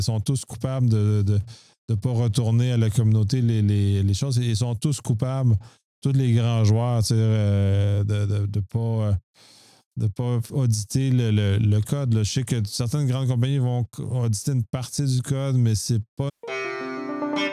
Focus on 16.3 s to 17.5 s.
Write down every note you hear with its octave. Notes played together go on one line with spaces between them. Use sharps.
A#4
C3 G4
F4
C4
D4
D4
D4
G3 D4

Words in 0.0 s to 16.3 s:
sont tous coupables de ne pas retourner à la communauté les, les, choses. Ils sont tous coupables, tous les grands joueurs, euh, de ne de, pas de pas auditer le, code. Je sais que certaines grandes compagnies vont auditer une partie du code, mais ce n'est pas